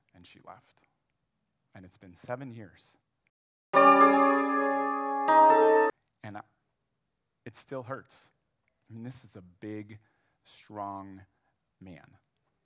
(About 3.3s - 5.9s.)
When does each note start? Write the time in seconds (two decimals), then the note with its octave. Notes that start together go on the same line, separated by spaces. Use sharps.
3.73 G3 C#4 D5
4.00 G#4
5.28 D#4
5.50 A4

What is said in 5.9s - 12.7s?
and I, it still hurts. I mean, this is a big, strong man,